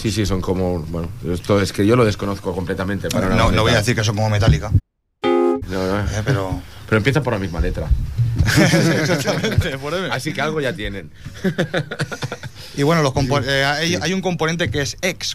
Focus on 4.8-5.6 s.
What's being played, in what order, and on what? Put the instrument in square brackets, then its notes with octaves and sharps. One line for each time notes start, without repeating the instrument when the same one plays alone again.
[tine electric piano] C4 G#4 [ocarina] F4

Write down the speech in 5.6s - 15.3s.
No, no. eh, pero... Pero empieza por la misma letra. Exactamente, por. Así que algo ya tienen. Y bueno, los eh, hay, hay un componente que es ex